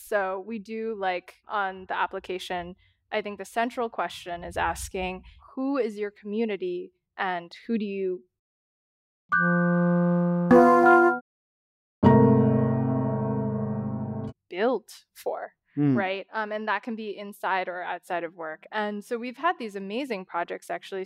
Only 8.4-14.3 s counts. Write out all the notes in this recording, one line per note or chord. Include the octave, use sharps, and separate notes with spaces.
F3 D6 F#6 G6
B3 F4
F#5 B5 F6
G#1 C3 A3 A#4 A#5